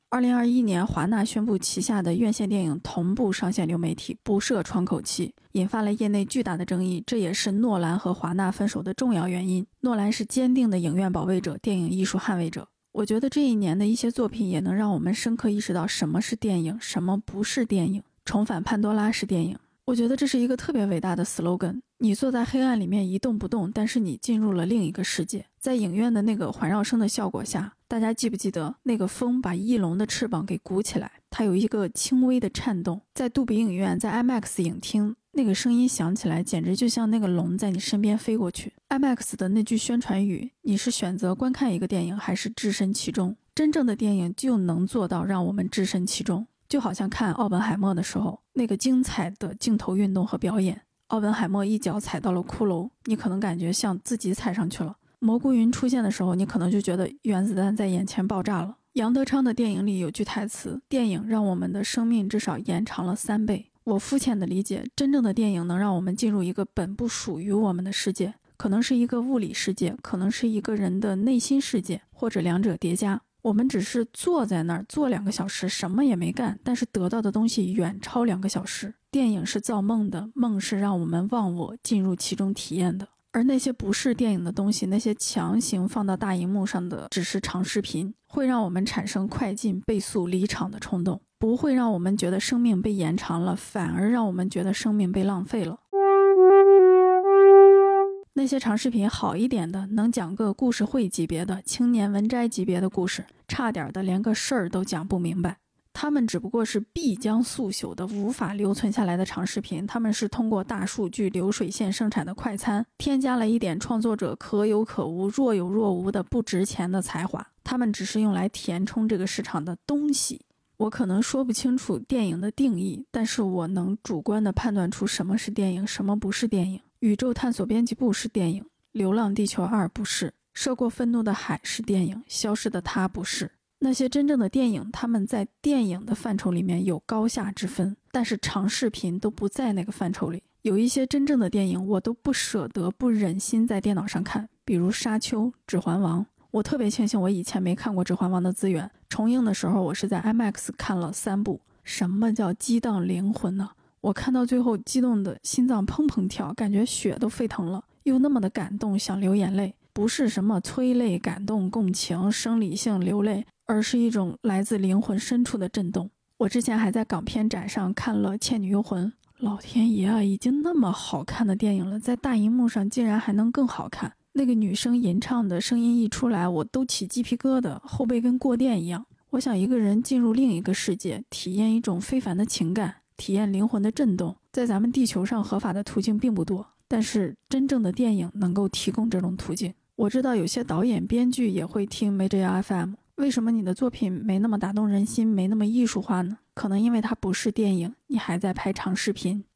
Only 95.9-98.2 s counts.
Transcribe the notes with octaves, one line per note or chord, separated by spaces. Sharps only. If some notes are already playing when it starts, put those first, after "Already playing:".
G4
F#4
G4
G4
F#4
G4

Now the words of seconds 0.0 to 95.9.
二零二一年，华纳宣布旗下的院线电影同步上线流媒体，不设窗口期，引发了业内巨大的争议。这也是诺兰和华纳分手的重要原因。诺兰是坚定的影院保卫者，电影艺术捍卫者。我觉得这一年的一些作品也能让我们深刻意识到什么是电影，什么不是电影。重返潘多拉是电影，我觉得这是一个特别伟大的 slogan。你坐在黑暗里面一动不动，但是你进入了另一个世界。在影院的那个环绕声的效果下，大家记不记得那个风把翼龙的翅膀给鼓起来？它有一个轻微的颤动。在杜比影院，在 IMAX 影厅，那个声音响起来，简直就像那个龙在你身边飞过去。IMAX 的那句宣传语：“你是选择观看一个电影，还是置身其中？”真正的电影就能做到让我们置身其中，就好像看奥本海默的时候，那个精彩的镜头运动和表演。奥本海默一脚踩到了骷髅，你可能感觉像自己踩上去了。蘑菇云出现的时候，你可能就觉得原子弹在眼前爆炸了。杨德昌的电影里有句台词：“电影让我们的生命至少延长了三倍。”我肤浅的理解，真正的电影能让我们进入一个本不属于我们的世界，可能是一个物理世界，可能是一个人的内心世界，或者两者叠加。我们只是坐在那儿坐两个小时，什么也没干，但是得到的东西远超两个小时。电影是造梦的，梦是让我们忘我，进入其中体验的。而那些不是电影的东西，那些强行放到大荧幕上的只是长视频，会让我们产生快进倍速离场的冲动，不会让我们觉得生命被延长了，反而让我们觉得生命被浪费了。